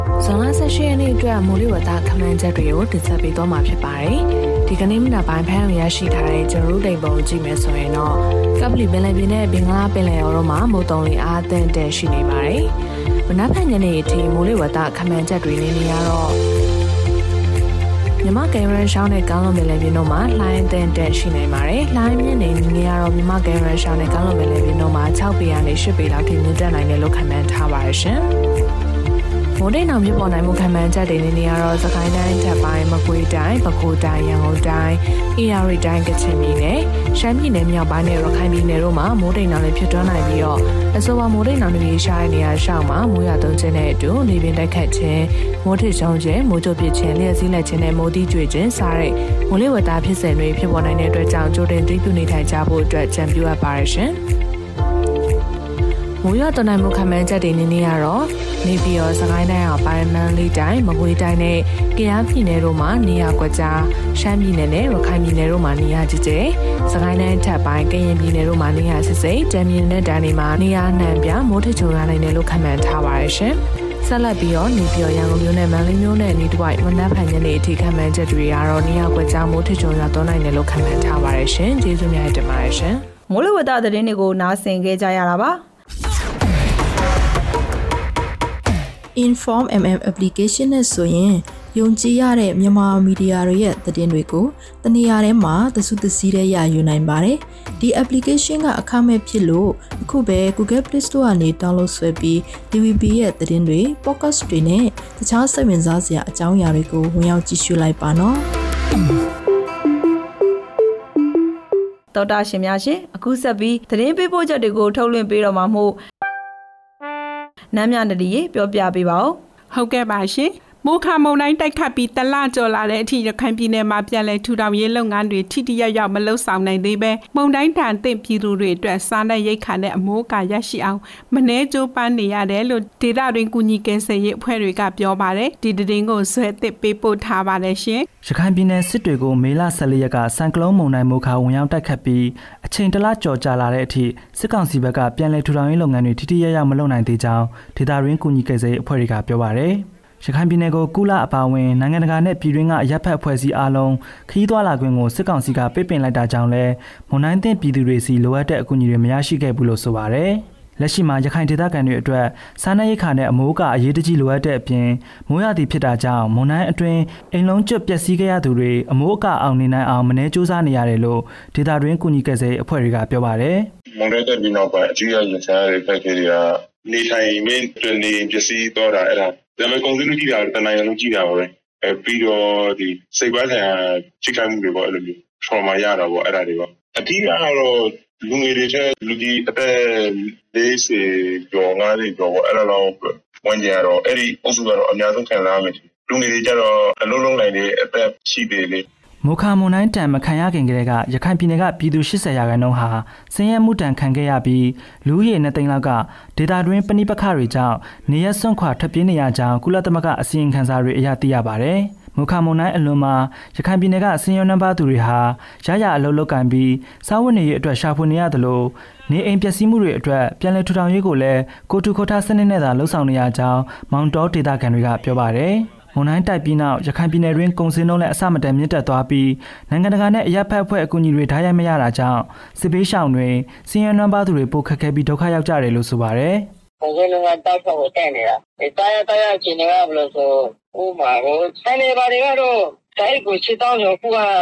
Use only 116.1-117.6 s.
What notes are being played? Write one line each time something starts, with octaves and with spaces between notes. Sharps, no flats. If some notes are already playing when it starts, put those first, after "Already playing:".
G5
D4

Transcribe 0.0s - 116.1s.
ဇွန်လ18ရက်နေ့အတွက်မိုးလေဝသခန့်မှန်းချက်တွေကိုတင်ဆက်ပေးသွားမှာဖြစ်ပါတယ်။ ဒီကနေ့မနက်ပိုင်းဖမ်းရရှိထားတဲ့ဂျရူးလိန်ပုံကြည့်မယ်ဆိုရင်တော့ကပလီပင်လယ်ပြင်နဲ့ဘင်္ဂလားပင်လယ်အော်တို့မှာမိုးတုံလီအားသင့်တဲ့ရှိနေပါတယ်။မနက်ဖြန်ညနေအထိမိုးလေဝသခန့်မှန်းချက်တွေနေနေရတော့ မြမကယ်ရန်ရှောင်းတဲ့ကောင်းလုံးပင်လယ်ပြင်တို့မှာလှိုင်းသင့်တဲ့ရှိနေပါတယ်။လှိုင်းမြင့်နေနေရတော့မြမကယ်ရန်ရှောင်းတဲ့ကောင်းလုံးပင်လယ်ပြင်တို့မှာ6ပေကနေ10ပေလောက်ထိမြင့်တက်နိုင်တယ်လို့ခန့်မှန်းထားပါတယ်ရှင်။ မိုးတိမ်အောင်မြပေါ်နိုင်မှုခံမှန်းချက်တွေနေရတော့စကိုင်းတိုင်းထပ်ပိုင်းမကွေးတိုင်းပဲခူးတိုင်းရန်ကုန်တိုင်းအေရရီတိုင်းကချင်ပြည်နယ်ရှမ်းပြည်နယ်မြောက်ပိုင်းနဲ့ရခိုင်ပြည်နယ်တို့မှာမိုးတိမ်အောင်လည်းဖြစ်ထွန်းနိုင်ပြီးတော့အဆိုပါမိုးတိမ်အောင်တွေရှားတဲ့နေရာရှောက်မှာမိုးရသွန်းခြင်းနဲ့အတူနေပင်တိုက်ခတ်ခြင်းမိုးထစ်ချုံခြင်းမိုးကြိုပစ်ခြင်းလျှက်စည်းလက်ခြင်းနဲ့မိုးတိကျွေခြင်းစားတဲ့မိုးလေဝသဖြစ်စဉ်တွေဖြစ်ပေါ်နိုင်တဲ့အတွက်ကြောင့်ကြိုတင်သိပြုနေထိုင်ကြဖို့အတွက်ကြံပြုအပ်ပါရရှင်။မိုးရွာသွန်းနိုင်မှုခံမှန်းချက်တွေနေနေရတော့နေပြည်တော်စကိုင်းတိုင်းအောင်ပိုင်းမန်းလေးတိုင်းမကွေးတိုင်းနဲ့ကယားပြည်နယ်တို့မှာနေရာကွက်ကြားရှမ်းပြည်နယ်နဲ့ရခိုင်ပြည်နယ်တို့မှာနေရာကြီးကျယ်စကိုင်းတိုင်းထပ်ပိုင်းကရင်ပြည်နယ်တို့မှာနေရာစစ်စိတ်တမ်းမြင်တဲ့တိုင်းတွေမှာနေရာနှံပြမိုးထချုံရနိုင်တယ်လို့ခန့်မှန်းထားပါရရှင်ဆက်လက်ပြီးတော့နေပြည်တော်ရန်ကုန်မြို့နဲ့မန္တလေးမြို့နဲ့နေတဝိုက်မနက်ဖြန်ညနေအထိခံမှန်းချက်တွေကတော့နေရာကွက်ကြားမိုးထချုံရသွန်းနိုင်တယ်လို့ခန့်မှန်းထားပါရရှင်ကျေးဇူးများတင်ပါတယ်ရှင်မိုးလေဝသသတင်းတွေကိုနားဆင်ခဲ့ကြရတာပါ Inform MM application နဲ့ဆိုရင် ယုံကြည်ရတဲ့မြန်မာမီဒီယာတွေရဲ့သတင်းတွေကိုတနေရာထဲမှာသစုသစည်းတဲ့ရယူနိုင်ပါတယ်။ ဒီ application ကအခမဲ့ဖြစ်လို့ အခုပဲ Google Play Store ကနေ download ဆွဲပြီး DVB ရဲ့သတင်းတွေ podcast တွေနဲ့ တခြားစိတ်ဝင်စားစရာအကြောင်းအရာတွေကိုဝင်ရောက်ကြည့်ရှုလိုက်ပါနော်။တော်တာရှင်များရှင်အခုဆက်ပြီးသတင်းပေးပို့ချက်တွေကိုထုတ်လွှင့်ပေးတော့မှာမို့